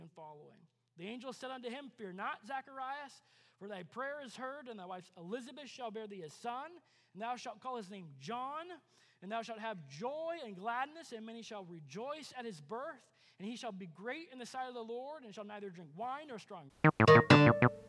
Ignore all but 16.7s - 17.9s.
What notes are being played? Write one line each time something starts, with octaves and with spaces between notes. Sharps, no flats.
D#3
A2
D#3
A#2
B2 D3
A#2
B2